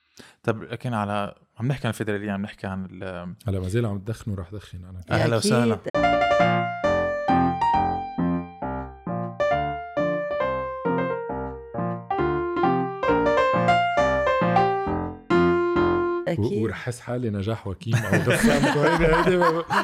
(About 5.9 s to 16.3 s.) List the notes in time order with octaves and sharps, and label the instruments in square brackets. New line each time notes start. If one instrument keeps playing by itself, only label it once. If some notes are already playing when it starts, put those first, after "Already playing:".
[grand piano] A#1 D5
F5
D5
F5
D5
A#2 F3 F5
F1 D5
F2 C3 F3 G5
A#5
F1 G5
F2 F3
C2
A#2 F3
D5
D2 F5
D3 F3 D5
D5
C2 C5
C3 F3 A#4
C5
A#4
C2
A#2 F3
G4
D2 F4
F4
C3 F3 G4
C5
A#1 A#4
D5
C5
A#2 F3
F5
C2 D5
C5
A#2 F3
G4
F1
F2 F3 F4
F1 F4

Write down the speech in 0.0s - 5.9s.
طب لكن على عم نحكي عن الفيدراليه عم نحكي عن ال- هلا ما زال عم تدخنوا رح دخن أنا. أهلا وسهلا.